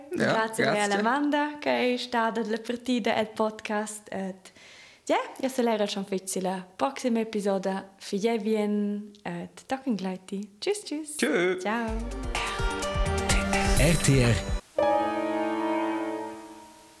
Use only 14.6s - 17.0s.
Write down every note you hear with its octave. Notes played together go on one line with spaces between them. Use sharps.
A2 D#4 D5 G#5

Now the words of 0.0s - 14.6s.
Ja, grazie a. Amanda che è stata la partita e il podcast. Et ja, ja se lera schon fizzi la prossima episoda Fijevien et Talking Gleiti. Tschüss, tschüss. Tschö. Ciao. RTR